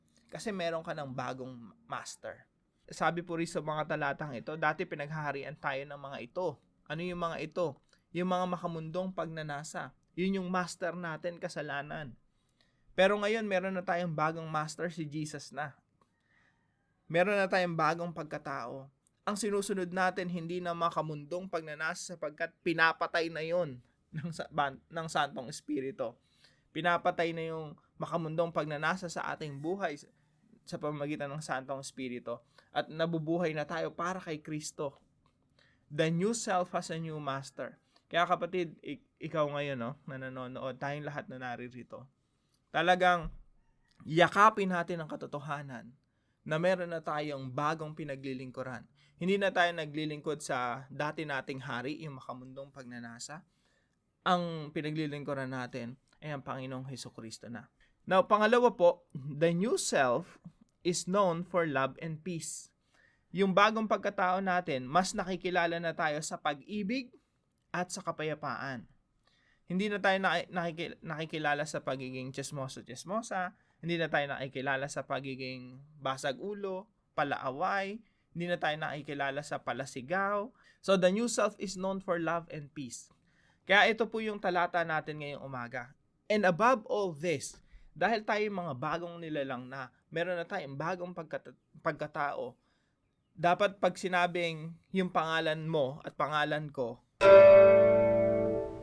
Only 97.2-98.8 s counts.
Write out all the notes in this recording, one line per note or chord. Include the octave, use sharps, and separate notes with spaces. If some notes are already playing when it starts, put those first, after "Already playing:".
A2 G3 A3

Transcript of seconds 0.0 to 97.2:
Kasi meron ka ng bagong master sabi po rin sa mga talatang ito, dati pinaghaharian tayo ng mga ito. Ano yung mga ito? Yung mga makamundong pagnanasa. Yun yung master natin, kasalanan. Pero ngayon, meron na tayong bagong master, si Jesus na. Meron na tayong bagong pagkatao. ang sinusunod natin hindi na makamundong pagnanasa sapagkat pinapatay na yon ng, ng Santong Espiritu. Pinapatay na yung makamundong pagnanasa sa ating buhay sa- pamamagitan ng Santong Espiritu at nabubuhay na tayo para kay Kristo. The new self has a new master. Kaya kapatid, ik- ikaw ngayon no, na nanonood, tayong lahat na naririto. Talagang yakapin natin ang katotohanan na meron na tayong bagong pinaglilingkuran. Hindi na tayo naglilingkod sa dati nating hari, yung makamundong pagnanasa. Ang pinaglilingkuran natin ay ang Panginoong Heso Kristo na. Now, pangalawa po, the new self is known for love and peace. Yung bagong pagkatao natin, mas nakikilala na tayo sa pag-ibig at sa kapayapaan. Hindi na tayo naki- nakiki- nakikilala sa pagiging chismoso-chismosa, hindi na tayo nakikilala sa pagiging basag ulo, palaaway, hindi na tayo nakikilala sa palasigaw. So the new self is known for love and peace. Kaya ito po yung talata natin ngayong umaga. And above all this, dahil tayo mga bagong nilalang na, meron na tayong bagong pagkata- pagkatao, dapat pag sinabing yung pangalan mo at pangalan ko,